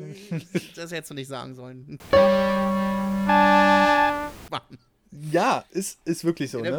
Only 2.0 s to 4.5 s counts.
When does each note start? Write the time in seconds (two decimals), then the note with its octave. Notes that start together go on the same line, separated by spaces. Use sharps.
2.13 G3 C#5 D5
3.29 D4 G#5 A5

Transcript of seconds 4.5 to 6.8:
Mann. Ja, ist, ist wirklich so, Da- ne?